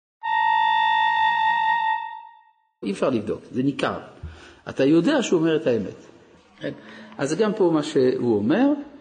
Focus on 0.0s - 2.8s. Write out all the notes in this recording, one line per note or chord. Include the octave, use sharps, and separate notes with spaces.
A5 A#5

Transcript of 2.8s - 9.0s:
אי אפשר לבדוק, זה ניכר. אתה יודע שהוא אומר את האמת. כן? אז גם פה מה שהוא אומר,